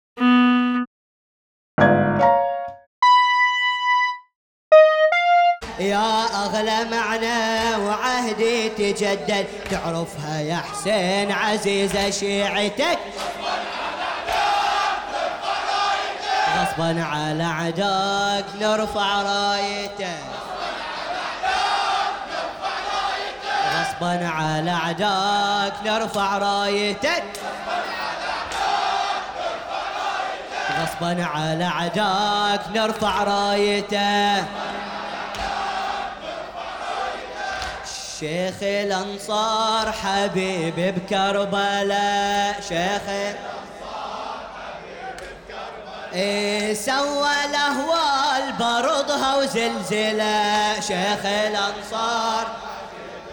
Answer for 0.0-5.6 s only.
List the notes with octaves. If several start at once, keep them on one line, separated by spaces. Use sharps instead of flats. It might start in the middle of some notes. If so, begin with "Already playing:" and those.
B3
G1 G#2 F4 D5 G#6
C#5 F5 A#5
B5
D#5
F5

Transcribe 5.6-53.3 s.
يا أغلى معنى وعهدي تجدد. تعرفها يا حسين عزيزة شيعتك. غصبا على عداك نرفع رايتك غصبا على عداك نرفع رايتك غصبا على عداك نرفع رايته. شيخ الأنصار حبيب بكربلاء شيخ إيه سوى الأهوال برضها وزلزلة شيخ الأنصار